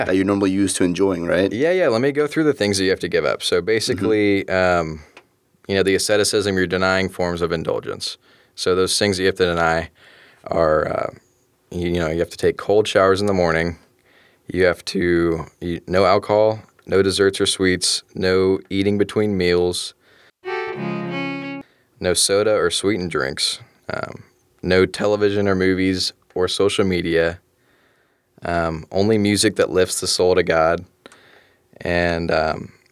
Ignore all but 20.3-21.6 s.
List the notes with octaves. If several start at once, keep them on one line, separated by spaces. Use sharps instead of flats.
F#4 G4 A4
C#3 F3 G#3
C#4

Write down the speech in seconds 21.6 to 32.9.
no soda or sweetened drinks, um, no television or movies or social media, um, only music that lifts the soul to God, and um,